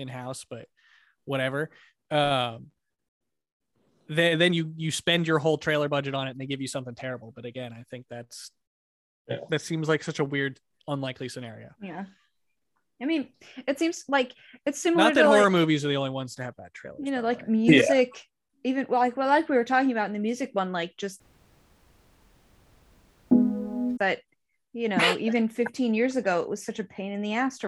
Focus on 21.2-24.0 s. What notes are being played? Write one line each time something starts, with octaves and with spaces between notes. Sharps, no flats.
G#3 B3